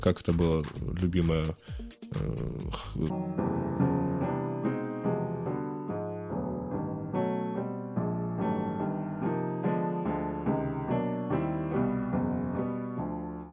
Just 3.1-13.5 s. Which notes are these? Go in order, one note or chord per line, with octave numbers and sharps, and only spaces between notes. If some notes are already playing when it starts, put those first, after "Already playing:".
Already playing: F2 D#3 F#3
F#1 E2 C3 E3 A3
F#1 E2 C#3 F3
C3 E3 G3 B3 D4
B2 G#3 C4 D#4
E1 E2 C3 F3 G#3
D3 G3 B3 D4 F#4
G#2 F3 G#3
E1 D2 D3 F#3 B3
A1 G2 D#3
B2 F#3 A3 C#4 F#4
B2 G3 C4
A#1 A#2 F3 G#3
A1 G2 D#3 F#3 A3
G1 G2 D#3
C3 F3 A#3 D#4
D3 F3 G#3 B3 D4
D2 D3 F3 G#3
C#2 C3 D#3 G#3
B2 F#3 A#3 D4
D#2 D#3 G3 C4 E4
C2 B2 G3 B3
F#1 E2 B2
B2 G3 B3
D2 D3 F3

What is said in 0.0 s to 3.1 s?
как это было любимое э,